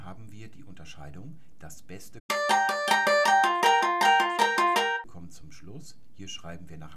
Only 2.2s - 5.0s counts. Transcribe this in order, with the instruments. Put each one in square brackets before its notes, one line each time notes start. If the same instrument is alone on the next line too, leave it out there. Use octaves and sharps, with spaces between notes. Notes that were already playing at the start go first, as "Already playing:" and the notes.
[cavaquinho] D5
G5 A#5
D5
G5 A#5
D5
G5 A#5
F4
A#4 G5 A#5
F4
A#4 G5 A#5
F4
A#4 G5 A#5
F4
A#4 G5 A#5